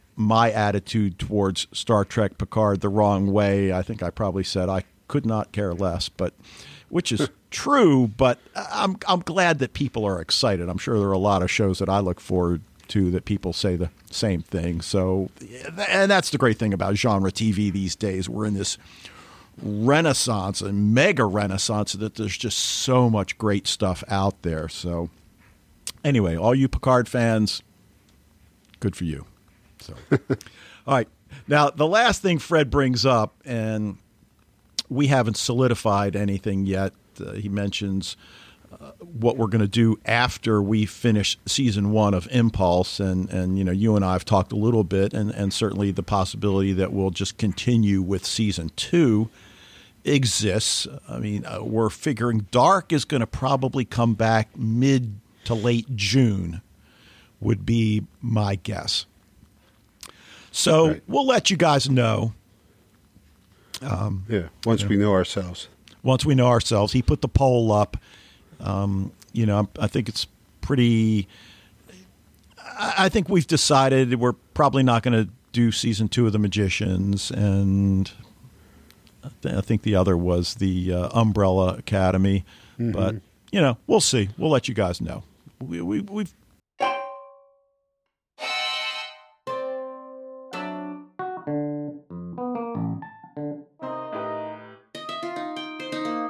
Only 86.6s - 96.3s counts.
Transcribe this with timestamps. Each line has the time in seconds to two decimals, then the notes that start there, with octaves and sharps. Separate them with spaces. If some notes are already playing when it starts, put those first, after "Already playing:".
86.80 C#5 G5 C6
88.38 D#5 F#5 G5 A5 C6 E6
89.47 C4 D5
90.53 F#3 D4 E5
91.19 F#4
91.47 D3
92.10 F2
92.38 B3
92.55 A#3
92.75 A1
93.02 A5
93.37 D3
93.82 C3 D#3 C4 D#4 D#5 C6
94.13 A2 G4 B4
94.95 D#5
95.09 E5
95.23 F4
95.36 D#4
95.56 G5
95.80 C5
95.92 D#4
96.05 A#3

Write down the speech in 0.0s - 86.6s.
my attitude towards Star Trek Picard the wrong way. I think I probably said I could not care less, but which is true, but I'm I'm glad that people are excited. I'm sure there are a lot of shows that I look forward to that people say the same thing. So and that's the great thing about genre TV these days. We're in this renaissance and mega renaissance that there's just so much great stuff out there. So anyway, all you Picard fans, good for you. So all right. Now the last thing Fred brings up and we haven't solidified anything yet. Uh, he mentions what we're going to do after we finish season one of Impulse, and and you know you and I have talked a little bit, and and certainly the possibility that we'll just continue with season two exists. I mean, uh, we're figuring Dark is going to probably come back mid to late June, would be my guess. So Right. we'll let you guys know Yeah, once we know ourselves. once we know ourselves. He put the poll up. Um, you know, I think it's pretty. I think we've decided we're probably not going to do season two of The Magicians, and I th- I think the other was the uh, Umbrella Academy. But you know, we'll see. We'll let you guys know. We, we, we've